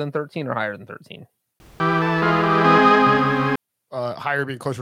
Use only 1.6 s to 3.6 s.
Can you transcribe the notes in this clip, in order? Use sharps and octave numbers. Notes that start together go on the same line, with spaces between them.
E3 G4
A4
G#3 F4
G4
C4 G#4
C#3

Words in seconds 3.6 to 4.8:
Uh, higher being closer